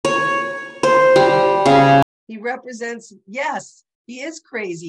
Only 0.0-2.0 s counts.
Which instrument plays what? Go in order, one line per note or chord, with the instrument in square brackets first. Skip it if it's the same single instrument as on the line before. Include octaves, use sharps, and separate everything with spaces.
[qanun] C#5
C5
G3
C#3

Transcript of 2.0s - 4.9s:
He represents, yes, he is crazy.